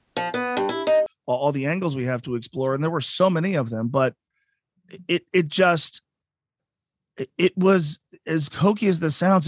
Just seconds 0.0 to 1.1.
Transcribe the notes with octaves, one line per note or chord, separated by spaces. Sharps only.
F3
B3
G2
E4
D#4